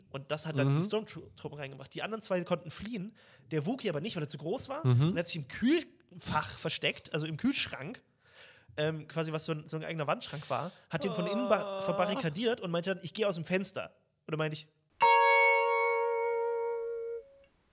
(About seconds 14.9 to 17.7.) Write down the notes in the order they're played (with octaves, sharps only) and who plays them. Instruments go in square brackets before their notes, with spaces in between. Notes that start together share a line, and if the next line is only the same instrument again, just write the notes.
[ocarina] A#4 [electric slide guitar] C#5 [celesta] A#5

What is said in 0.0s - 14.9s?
Und das hat dann die Sturmtruppen reingebracht. Die anderen zwei konnten fliehen, der Wookie aber nicht, weil er zu groß war. Und er hat sich im Kühlfach versteckt, also im Kühlschrank ähm, quasi was so ein, so ein eigener Wandschrank war, hat den von innen ba- verbarrikadiert und meinte dann, ich gehe aus dem Fenster. Oder meinte ich,